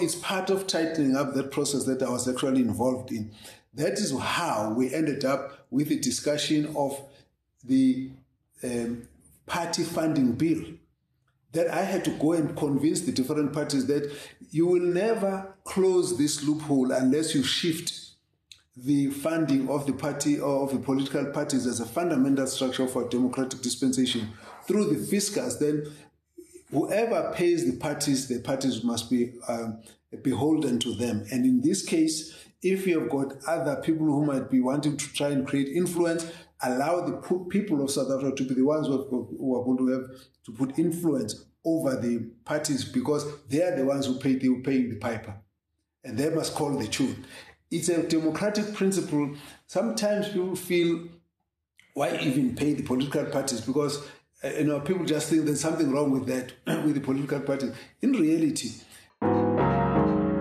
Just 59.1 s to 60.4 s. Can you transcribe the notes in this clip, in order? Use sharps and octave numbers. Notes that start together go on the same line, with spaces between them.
G#2 E3 B3 F#4
C#2 C#3 F#3 A#3
F#2 D#3 G#3 C#4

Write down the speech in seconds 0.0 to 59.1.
it's part of tightening up that process that I was actually involved in. That is how we ended up with the discussion of the um, party funding bill that I had to go and convince the different parties that you will never close this loophole unless you shift the funding of the party or of the political parties as a fundamental structure for democratic dispensation through the fiscus. Then whoever pays the parties, the parties must be um, beholden to them. And in this case, if you have got other people who might be wanting to try and create influence, allow the people of South Africa to be the ones who, are going to have to put influence over the parties because they are the ones who pay, they will pay the piper. And they must call the tune. It's a democratic principle. Sometimes people feel, why even pay the political parties? Because uh, you know people just think there's something wrong with that with the political parties. In reality,